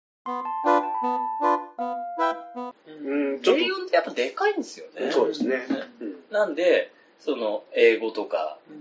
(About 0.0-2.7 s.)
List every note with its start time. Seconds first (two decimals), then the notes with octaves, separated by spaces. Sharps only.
0.26 B3 C6
0.45 A5
0.64 D4 F4 B4 G5
0.83 A5
0.94 B5
1.03 B3 A5
1.41 D4 F4 B4
1.79 B3 F5
2.18 E4 B4 E5 G5
2.56 B3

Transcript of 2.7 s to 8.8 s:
う ん、ちょっ A4 ってやっぱでかいんですよね。と、そうですね。うん。なんで、その、英語とかうん。